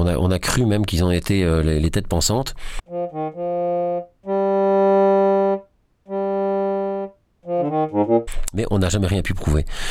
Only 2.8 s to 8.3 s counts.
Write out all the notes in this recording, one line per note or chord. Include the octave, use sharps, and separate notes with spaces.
F3
D#3
F3
G3
G3
F3
D3
D#3
G#2
A#2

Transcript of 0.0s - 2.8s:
On a, on a cru même qu'ils ont été les, têtes pensantes,